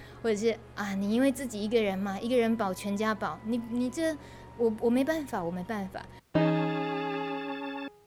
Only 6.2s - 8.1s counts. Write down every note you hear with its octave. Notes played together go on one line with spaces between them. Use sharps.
E3 C#4 D#4 G#4 A5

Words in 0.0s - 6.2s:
或者是啊，你因为自己一个人嘛，一个人保全家保，你你这我我没办法，我没办法。”